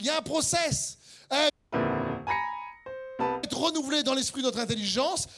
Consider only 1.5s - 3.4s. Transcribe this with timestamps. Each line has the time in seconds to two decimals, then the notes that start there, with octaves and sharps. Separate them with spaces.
1.72 D#1 F2 D3 A#3 E4 B4
2.27 G#5 A#5 B5 A#6 C#7
2.86 C5
3.19 C2 B3 B4 A5